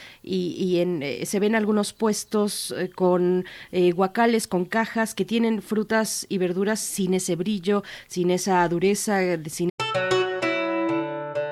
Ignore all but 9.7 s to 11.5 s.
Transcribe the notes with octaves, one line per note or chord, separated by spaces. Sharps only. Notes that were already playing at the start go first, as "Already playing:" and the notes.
A4
F#3
F#4
F#3 E4
D3
D3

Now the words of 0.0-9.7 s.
y, en, eh, se ven algunos puestos eh, con guacales, con cajas que tienen frutas y verduras sin ese brillo, sin esa dureza, sin